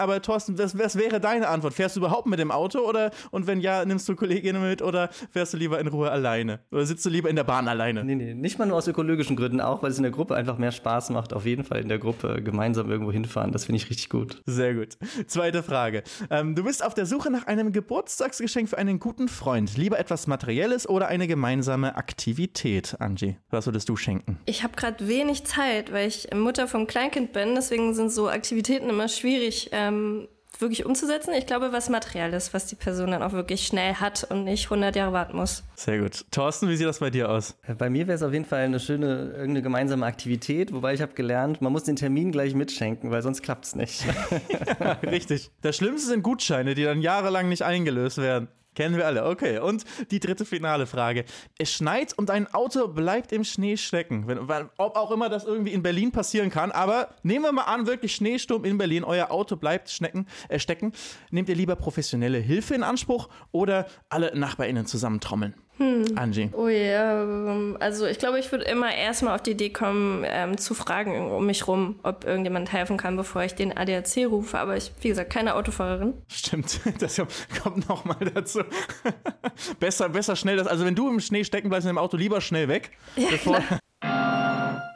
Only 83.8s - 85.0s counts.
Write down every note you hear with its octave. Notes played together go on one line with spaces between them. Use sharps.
D2 C3 F5 F6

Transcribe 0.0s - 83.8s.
Aber Thorsten, was, was wäre deine Antwort? Fährst du überhaupt mit dem Auto oder und wenn ja, nimmst du Kolleginnen mit oder fährst du lieber in Ruhe alleine? Oder sitzt du lieber in der Bahn alleine? Nee, nee, nicht mal nur aus ökologischen Gründen, auch weil es in der Gruppe einfach mehr Spaß macht. Auf jeden Fall in der Gruppe gemeinsam irgendwo hinfahren. Das finde ich richtig gut. Sehr gut. Zweite Frage. Ähm, du bist auf der Suche nach einem Geburtstagsgeschenk für einen guten Freund. Lieber etwas Materielles oder eine gemeinsame Aktivität, Angie? Was würdest du schenken? Ich habe gerade wenig Zeit, weil ich Mutter vom Kleinkind bin. Deswegen sind so Aktivitäten immer schwierig. Ähm wirklich umzusetzen. Ich glaube, was Materielles, was die Person dann auch wirklich schnell hat und nicht 100 Jahre warten muss. Sehr gut. Thorsten, wie sieht das bei dir aus? Bei mir wäre es auf jeden Fall eine schöne, irgendeine gemeinsame Aktivität, wobei ich habe gelernt, man muss den Termin gleich mitschenken, weil sonst klappt es nicht. ja, richtig. Das Schlimmste sind Gutscheine, die dann jahrelang nicht eingelöst werden. Kennen wir alle, okay. Und die dritte finale Frage. Es schneit und ein Auto bleibt im Schnee stecken. Wenn, ob auch immer das irgendwie in Berlin passieren kann, aber nehmen wir mal an, wirklich Schneesturm in Berlin, euer Auto bleibt schnecken, äh, stecken. Nehmt ihr lieber professionelle Hilfe in Anspruch oder alle NachbarInnen zusammentrommeln? Hm. Angie. Ui, ähm, also ich glaube, ich würde immer erstmal auf die Idee kommen, ähm, zu fragen um mich rum, ob irgendjemand helfen kann, bevor ich den ADAC rufe. Aber ich, wie gesagt, keine Autofahrerin. Stimmt, das kommt nochmal dazu. besser, besser schnell das. Also wenn du im Schnee stecken bleibst in dem Auto, lieber schnell weg, ja, bevor,